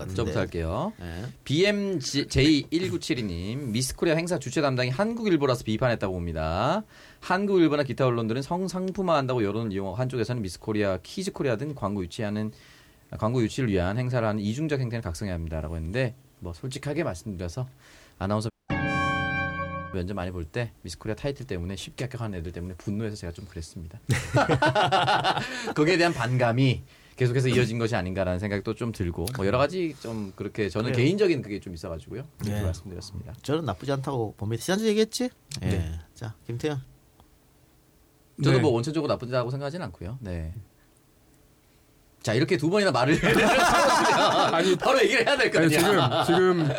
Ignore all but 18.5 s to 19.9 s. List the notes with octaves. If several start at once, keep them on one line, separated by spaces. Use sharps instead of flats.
F#1 C2 F2 D3 D4 C#5 G5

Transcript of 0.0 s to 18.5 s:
같은데. 저부터 할게요. 네. BMJ1972님, 미스코리아 행사 주최 담당이 한국일보라서 비판했다고 봅니다. 한국일보나 기타 언론들은 성상품화한다고 여론을 이용하고 한쪽에서는 미스코리아, 키즈코리아 등 광고 유치하는 광고 유치를 위한 행사를 하는 이중적 행태는 각성해야 합니다라고 했는데 뭐 솔직하게 말씀드려서 아나운서